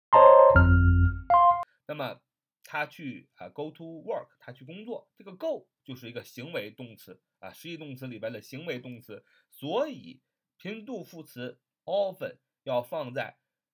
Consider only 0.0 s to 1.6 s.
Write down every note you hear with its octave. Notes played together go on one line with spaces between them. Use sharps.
C5 C#5 D#5 A5 A#5 C6
G1 F2 F6
F5 C6